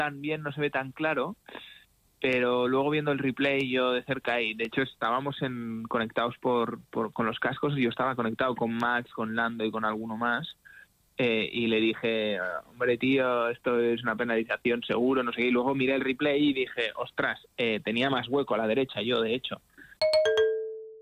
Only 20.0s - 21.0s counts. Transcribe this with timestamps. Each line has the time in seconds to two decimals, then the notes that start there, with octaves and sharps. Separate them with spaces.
20.02 D#5
20.13 D#5
20.25 A4
20.37 A4